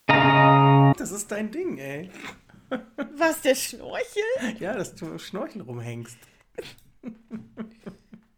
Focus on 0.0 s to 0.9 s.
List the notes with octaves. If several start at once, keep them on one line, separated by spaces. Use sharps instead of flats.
C#3 D#5 F5 A#5